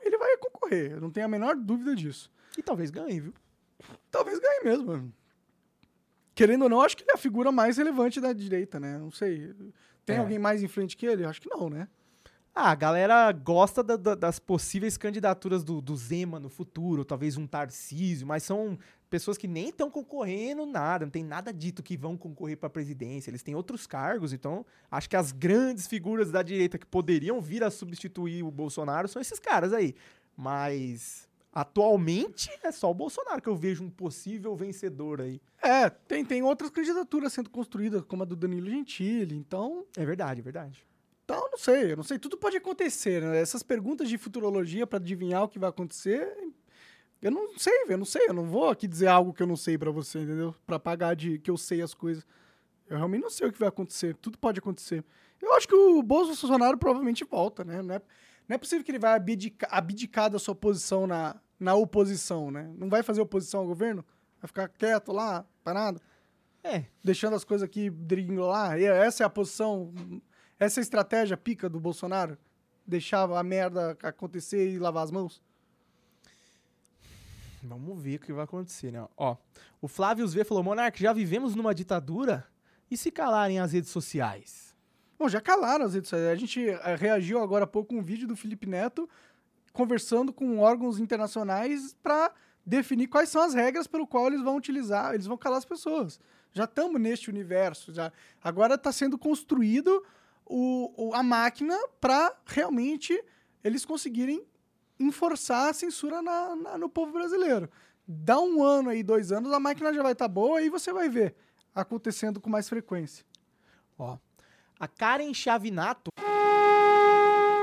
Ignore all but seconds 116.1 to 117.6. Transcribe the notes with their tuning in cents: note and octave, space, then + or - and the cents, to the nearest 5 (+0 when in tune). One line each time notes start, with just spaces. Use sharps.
G#4 -10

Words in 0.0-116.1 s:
ele vai concorrer. Eu não tenho a menor dúvida disso. E talvez ganhe, viu? Talvez ganhe mesmo. Querendo ou não, acho que ele é a figura mais relevante da direita, né? Não sei. Tem É. alguém mais influente que ele? Acho que não, né? Ah, a galera gosta da- da- das possíveis candidaturas do, do Zema no futuro, talvez um Tarcísio, mas são pessoas que nem estão concorrendo nada, não tem nada dito que vão concorrer para presidência, eles têm outros cargos, então acho que as grandes figuras da direita que poderiam vir a substituir o Bolsonaro são esses caras aí. Mas atualmente é só o Bolsonaro que eu vejo um possível vencedor aí. É, tem, tem outras candidaturas sendo construídas, como a do Danilo Gentili, então. É verdade, é verdade. Então, não sei, eu não sei, tudo pode acontecer, né? Essas perguntas de futurologia pra adivinhar o que vai acontecer, eu não sei, eu não sei, eu não vou aqui dizer algo que eu não sei pra você, entendeu? Pra pagar de que eu sei as coisas. Eu realmente não sei o que vai acontecer, tudo pode acontecer. Eu acho que o Bolsonaro provavelmente volta, né? Não é, não é possível que ele vai abdicar, abdicar da sua posição na, na oposição, né? Não vai fazer oposição ao governo? Vai ficar quieto lá, parado? É, deixando as coisas aqui lá. E essa é a posição, essa é a estratégia pica do Bolsonaro? Deixar a merda acontecer e lavar as mãos? Vamos ver o que vai acontecer, né? Ó, o Flávios V falou: Monark, já vivemos numa ditadura? E se calarem as redes sociais? Bom, já calaram as redes sociais. A gente eh, reagiu agora há pouco um vídeo do Felipe Neto conversando com órgãos internacionais para definir quais são as regras pelo qual eles vão utilizar, eles vão calar as pessoas. Já estamos neste universo. Já. Agora está sendo construído o, o- a máquina para realmente eles conseguirem enforçar a censura na- na- no povo brasileiro. Dá um ano aí, dois anos, a máquina já vai estar boa e você vai ver acontecendo com mais frequência. Ó, a Karen Chavinato